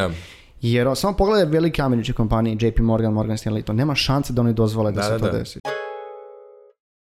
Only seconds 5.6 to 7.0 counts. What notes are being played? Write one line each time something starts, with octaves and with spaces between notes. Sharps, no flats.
G#4 A4 B4 C#5 D#5 G#5